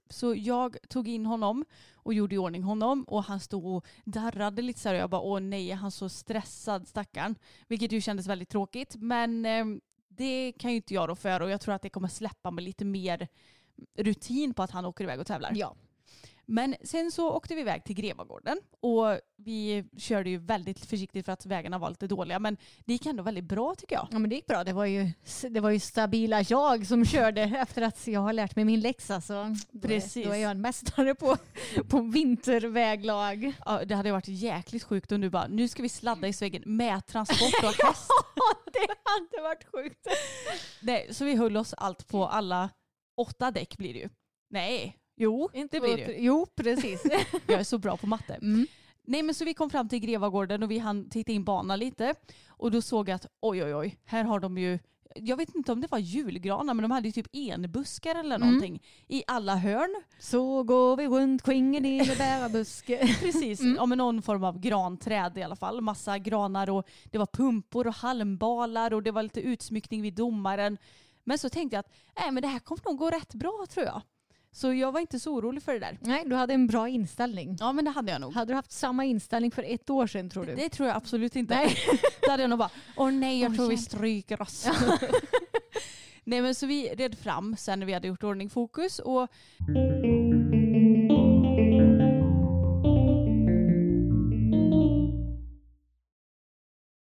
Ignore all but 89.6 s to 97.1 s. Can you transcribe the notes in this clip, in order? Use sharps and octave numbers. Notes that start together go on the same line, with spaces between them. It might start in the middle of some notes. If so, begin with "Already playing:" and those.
Already playing: F2
D3
C4
D3
A#3
F2
D3
A3
A3
A3
D4
F2 C4
F2
C4
A3
C4
D3
D3 C4
F2
F2
F2
A#1 D4
C4
A#1 D4
A3
F3
F3
A#1
A2
A3
F3 D#4
A#1 D#4
D4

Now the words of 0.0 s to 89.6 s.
Så jag tog in honom och gjorde i ordning honom och han stod och darrade lite så här och jag bara åh nej, han så stressad stackarn. Vilket ju kändes väldigt tråkigt. Men eh, det kan ju inte jag rå för och jag tror att det kommer släppa med lite mer rutin på att han åker iväg och tävlar. Ja. Men sen så åkte vi iväg till Grevagården och vi körde ju väldigt försiktigt för att vägarna var lite dåliga men det gick ändå väldigt bra tycker jag. Ja men det gick bra. Det var ju, det var ju stabila jag som körde efter att jag har lärt mig min läxa. Så då Precis. Då är jag en mästare på, på vinterväglag. Ja, det hade varit jäkligt sjukt om du bara nu ska vi sladda i svängen med transport och häst. det hade varit sjukt. Nej, så vi höll oss allt på alla åtta däck blir det ju. Nej, jo det blir det. Jo precis. Jag är så bra på matte. Mm. Nej men så vi kom fram till Grevagården och vi hann titta in banan lite. Och då såg jag att oj oj oj, här har de ju jag vet inte om det var julgranar men de hade ju typ enbuskar eller Mm. någonting i alla hörn. Så går vi runt kringen i en bärabuske. Precis, Mm. ja, men någon form av granträd i alla fall. Massa granar och det var pumpor och halmbalar och det var lite utsmyckning vid domaren. Men så tänkte jag att äh, men det här kommer nog gå rätt bra tror jag. Så jag var inte så orolig för det där. Nej, du hade en bra inställning. Ja men det hade jag nog. Hade du haft samma inställning för ett år sedan tror du? Det tror jag absolut inte. Nej. Då hade jag nog bara, åh nej jag Åh, tror vi stryker oss. nej men så vi red fram sen när vi hade gjort ordning fokus och